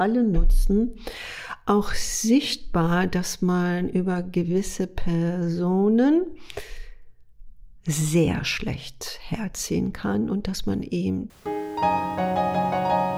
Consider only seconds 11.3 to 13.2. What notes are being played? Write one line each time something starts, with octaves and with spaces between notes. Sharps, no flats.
D#4 G#4
A#5
F#2 D#5 G#5
F#3 C#5 F#5
D#5 G#5
F#3 D#5 G#5
C#5 F#5
A#5
F#3 D#5 G#5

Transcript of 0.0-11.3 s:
alle nutzen, auch sichtbar, dass man über gewisse Personen sehr schlecht herziehen kann und dass man ihm